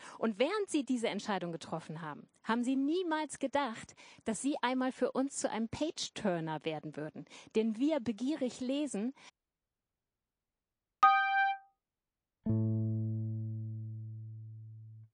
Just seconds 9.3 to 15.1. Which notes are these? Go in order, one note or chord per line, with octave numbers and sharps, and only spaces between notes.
G5 D#6
A2 A3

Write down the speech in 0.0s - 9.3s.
Und während sie diese Entscheidung getroffen haben, haben sie niemals gedacht, dass sie einmal für uns zu einem Page-Turner werden würden, den wir begierig lesen,